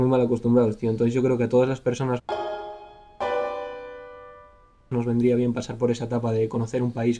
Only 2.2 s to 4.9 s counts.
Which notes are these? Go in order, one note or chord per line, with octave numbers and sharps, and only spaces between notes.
F4 G#4 D#5 G#5
C4 D4 B4 D5 G5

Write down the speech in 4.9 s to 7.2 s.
nos vendría bien pasar por esa etapa de conocer un país